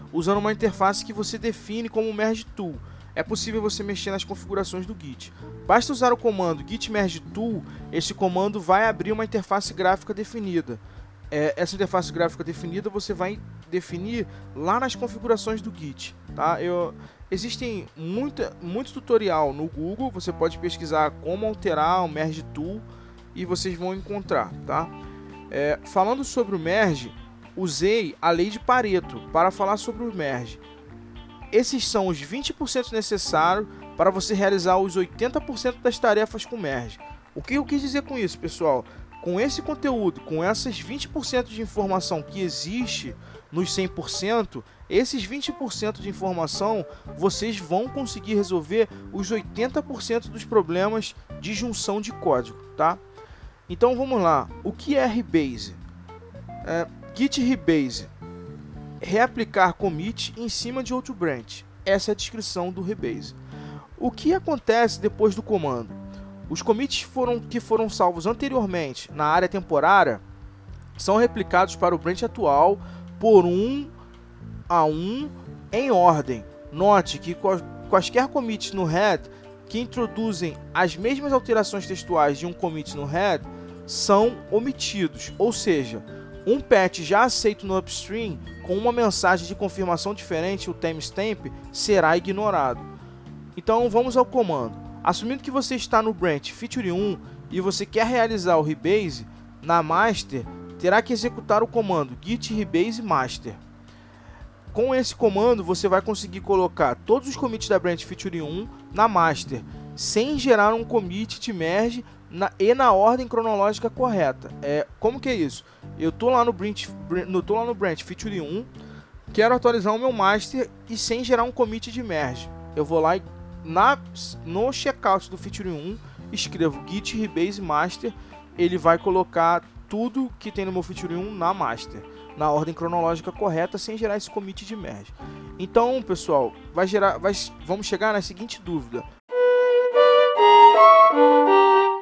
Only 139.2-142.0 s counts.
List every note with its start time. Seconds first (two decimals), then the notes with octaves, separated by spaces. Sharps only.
139.32 B4
139.93 B4 D5
140.38 G#4 A#5
140.77 E5 C#6
141.13 D4 B4
141.48 G4 A#5